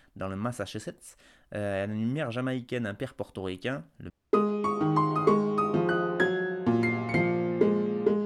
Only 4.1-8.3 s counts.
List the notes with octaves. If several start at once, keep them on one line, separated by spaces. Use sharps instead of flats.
G#3 D#6
C#6
D#3
C6
D#6
G#3 C#6
D#6
F3
F#6
F#3 G#6
A#2
C7
C#7
F3 C7
G#3
G#3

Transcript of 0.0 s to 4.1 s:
dans le Massachusetts. Euh, elle a une mère jamaïcaine, un père portoricain. Le